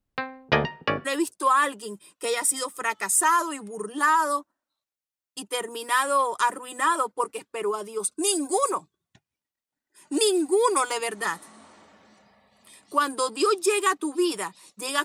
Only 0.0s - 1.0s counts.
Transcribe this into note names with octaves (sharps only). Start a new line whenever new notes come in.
C4
D2 D3 A#3 D5 D#5 G#5
A#5
G#1 C#4 D5